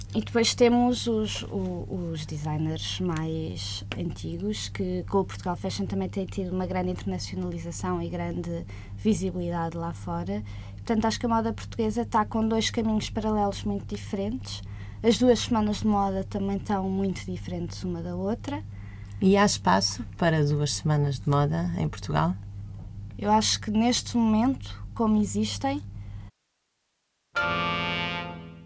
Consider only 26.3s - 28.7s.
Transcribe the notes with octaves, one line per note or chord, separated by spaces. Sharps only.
G#1 E2 F3 A4 D5 D6 F6